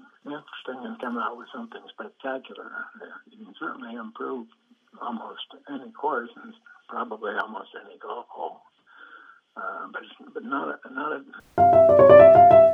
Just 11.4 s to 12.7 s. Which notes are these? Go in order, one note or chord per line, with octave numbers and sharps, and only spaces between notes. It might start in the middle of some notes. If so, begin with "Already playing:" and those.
F5
E5
D5
C#5
D5
E5
F5
E5